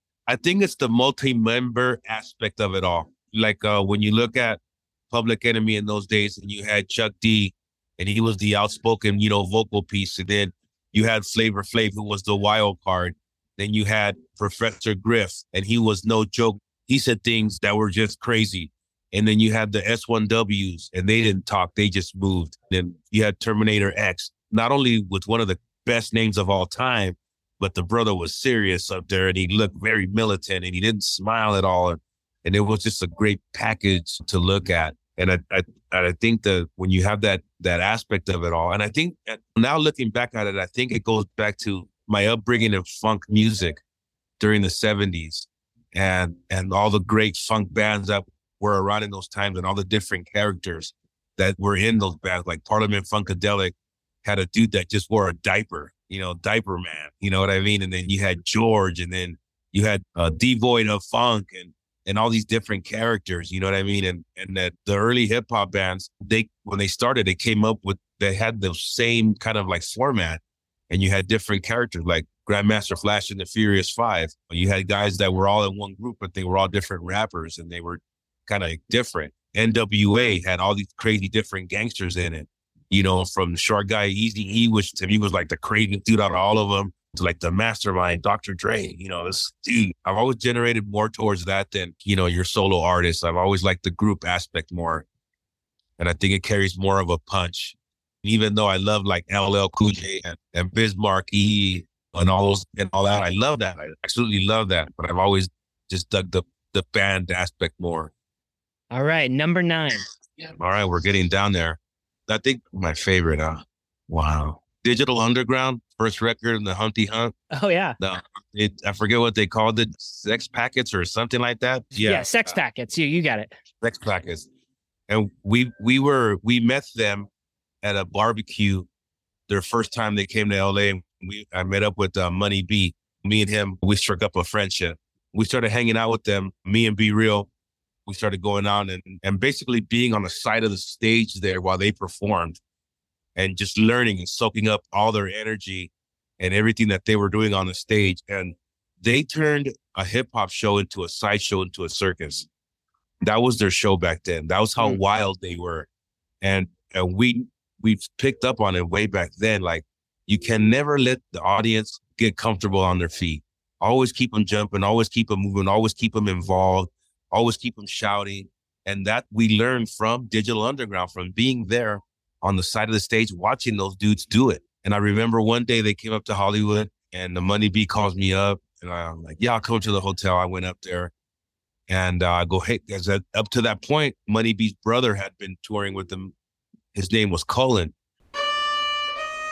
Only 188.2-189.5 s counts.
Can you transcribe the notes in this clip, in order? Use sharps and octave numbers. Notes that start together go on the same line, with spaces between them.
D5
D#5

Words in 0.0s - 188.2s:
I think it's the multi-member aspect of it all. Like uh, when you look at Public Enemy in those days, and you had Chuck D, and he was the outspoken, you know, vocal piece, and then you had Flavor Flav, who was the wild card. Then you had Professor Griff, and he was no joke. He said things that were just crazy. And then you had the S1Ws and they didn't talk, they just moved. Then you had Terminator X, not only with one of the best names of all time, but the brother was serious up there and he looked very militant and he didn't smile at all. And, it was just a great package to look at. And I, I, I think that when you have that, that aspect of it all, and I think now looking back at it, I think it goes back to my upbringing in funk music during the 70s and, and all the great funk bands that were around in those times and all the different characters that were in those bands, like Parliament Funkadelic had a dude that just wore a diaper, you know, diaper man, you know what I mean? And then you had George and then you had uh, Devoid of Funk and, and all these different characters, you know what I mean? And, and that the early hip hop bands, they, when they started, they came up with, they had the same kind of like format and you had different characters like Grandmaster Flash and the Furious Five. You had guys that were all in one group, but they were all different rappers and they were kind of different. NWA had all these crazy different gangsters in it, you know, from Short Guy Easy E, which to me was like the crazy dude out of all of them, to like the mastermind, Dr. Dre. You know, this dude, I've always generated more towards that than, you know, your solo artist. I've always liked the group aspect more. And I think it carries more of a punch. And Even though I love like LL Cool J and, and Biz Markie and all those and all that, I love that. I absolutely love that. But I've always just dug the the band aspect more. All right, number nine. All right, we're getting down there. I think my favorite. Uh, wow, Digital Underground, first record in the Humpty Hump. Oh yeah. The, it, I forget what they called it, sex packets or something like that. Yeah, yeah sex packets. You you got it. Sex packets, and we we were we met them at a barbecue. Their first time they came to LA, and we I met up with uh, Money B. Me and him, we struck up a friendship. We started hanging out with them. Me and B-Real we started going on and, and basically being on the side of the stage there while they performed and just learning and soaking up all their energy and everything that they were doing on the stage. And they turned a hip hop show into a sideshow, into a circus. That was their show back then. That was how mm. wild they were. And, and we, we picked up on it way back then. Like you can never let the audience get comfortable on their feet. Always keep them jumping, always keep them moving, always keep them involved always keep them shouting. And that we learned from Digital Underground, from being there on the side of the stage, watching those dudes do it. And I remember one day they came up to Hollywood and the Money B calls me up and I'm like, yeah, I'll come to the hotel. I went up there and uh, I go, hey, because up to that point, Money B's brother had been touring with them. His name was Cullen.